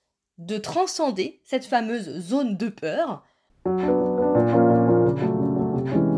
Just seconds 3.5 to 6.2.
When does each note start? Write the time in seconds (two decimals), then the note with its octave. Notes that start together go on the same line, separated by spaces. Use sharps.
3.65 F#3
3.83 B3 D4
4.00 F#3
4.18 B3 D4
4.35 A#2
4.52 F3 A#3 C#4 F4
4.70 A#2
4.87 F3 A#3 C#4 F4
5.04 C#3
5.21 F#3 A3
5.39 C#3
5.56 F#3 A3
5.73 C3
5.91 E3 G#3 C#4